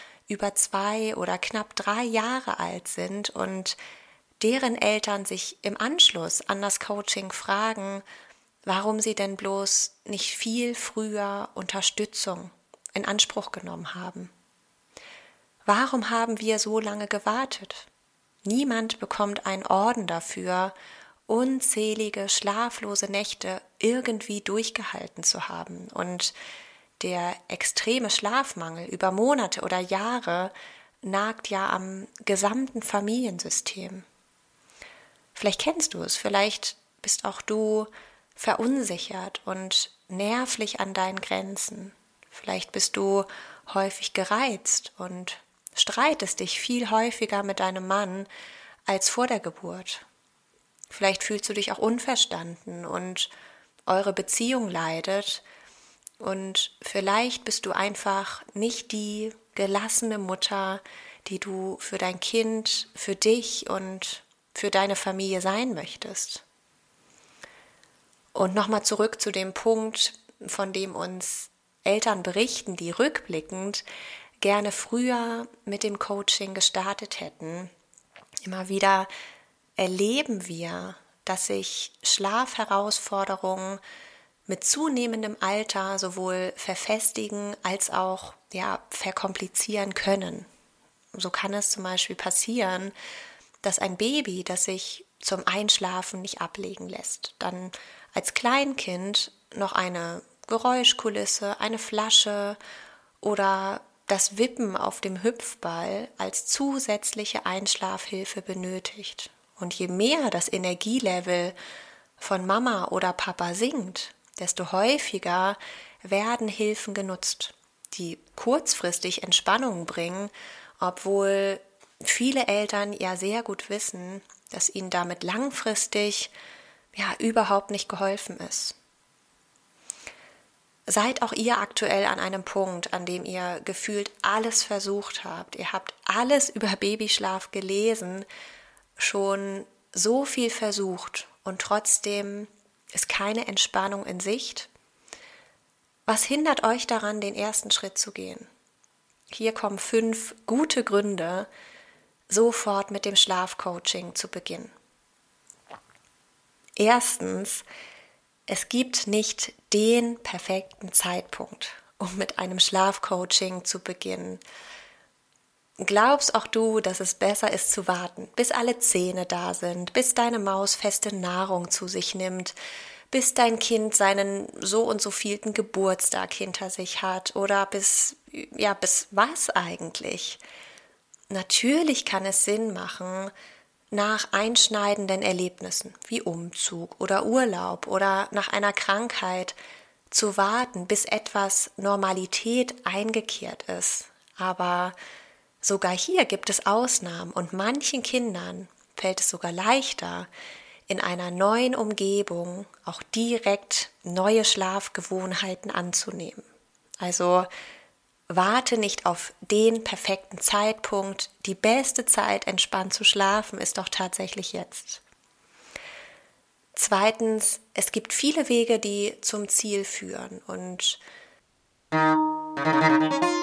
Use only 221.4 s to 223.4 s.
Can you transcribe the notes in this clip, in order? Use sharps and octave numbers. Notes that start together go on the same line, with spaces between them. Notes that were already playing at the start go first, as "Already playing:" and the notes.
D#3
C#3
D#3
C#3
D#3
C#3
D#3
C#4
F4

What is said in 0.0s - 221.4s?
über zwei oder knapp drei Jahre alt sind und deren Eltern sich im Anschluss an das Coaching fragen, warum sie denn bloß nicht viel früher Unterstützung in Anspruch genommen haben. Warum haben wir so lange gewartet? Niemand bekommt einen Orden dafür, unzählige schlaflose Nächte irgendwie durchgehalten zu haben und der extreme Schlafmangel über Monate oder Jahre nagt ja am gesamten Familiensystem. Vielleicht kennst du es, vielleicht bist auch du verunsichert und nervlich an deinen Grenzen. Vielleicht bist du häufig gereizt und streitest dich viel häufiger mit deinem Mann als vor der Geburt. Vielleicht fühlst du dich auch unverstanden und eure Beziehung leidet. Und vielleicht bist du einfach nicht die gelassene Mutter, die du für dein Kind, für dich und für deine Familie sein möchtest. Und nochmal zurück zu dem Punkt, von dem uns Eltern berichten, die rückblickend gerne früher mit dem Coaching gestartet hätten. Immer wieder erleben wir, dass sich Schlafherausforderungen mit zunehmendem Alter sowohl verfestigen als auch ja, verkomplizieren können. So kann es zum Beispiel passieren, dass ein Baby, das sich zum Einschlafen nicht ablegen lässt, dann als Kleinkind noch eine Geräuschkulisse, eine Flasche oder das Wippen auf dem Hüpfball als zusätzliche Einschlafhilfe benötigt. Und je mehr das Energielevel von Mama oder Papa sinkt, desto häufiger werden Hilfen genutzt, die kurzfristig Entspannung bringen, obwohl viele Eltern ja sehr gut wissen, dass ihnen damit langfristig ja überhaupt nicht geholfen ist. Seid auch ihr aktuell an einem Punkt, an dem ihr gefühlt alles versucht habt. Ihr habt alles über Babyschlaf gelesen, schon so viel versucht und trotzdem ist keine Entspannung in Sicht? Was hindert euch daran, den ersten Schritt zu gehen? Hier kommen fünf gute Gründe, sofort mit dem Schlafcoaching zu beginnen. Erstens, es gibt nicht den perfekten Zeitpunkt, um mit einem Schlafcoaching zu beginnen. Glaubst auch du, dass es besser ist zu warten, bis alle Zähne da sind, bis deine Maus feste Nahrung zu sich nimmt, bis dein Kind seinen so und so vielten Geburtstag hinter sich hat oder bis ja, bis was eigentlich? Natürlich kann es Sinn machen, nach einschneidenden Erlebnissen wie Umzug oder Urlaub oder nach einer Krankheit zu warten, bis etwas Normalität eingekehrt ist. Aber sogar hier gibt es Ausnahmen und manchen Kindern fällt es sogar leichter, in einer neuen Umgebung auch direkt neue Schlafgewohnheiten anzunehmen. Also warte nicht auf den perfekten Zeitpunkt. Die beste Zeit, entspannt zu schlafen, ist doch tatsächlich jetzt. Zweitens, es gibt viele Wege, die zum Ziel führen und